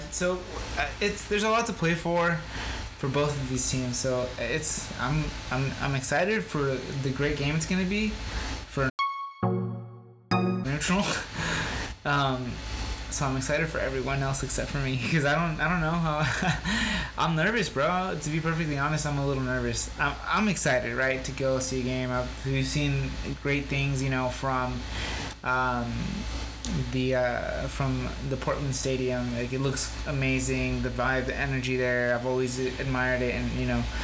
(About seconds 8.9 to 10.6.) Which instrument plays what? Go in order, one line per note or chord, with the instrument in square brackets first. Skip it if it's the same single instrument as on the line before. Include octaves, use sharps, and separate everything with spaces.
[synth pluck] C#6
A#2 F#3
A#2 F#3 D#6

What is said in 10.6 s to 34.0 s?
neutral. um, so I'm excited for everyone else except for me because I don't I don't know how I'm nervous, bro. To be perfectly honest, I'm a little nervous. I'm, I'm excited, right, to go see a game. I've, we've seen great things, you know, from um, the uh, from the Portland Stadium. Like it looks amazing. The vibe, the energy there. I've always admired it, and you know,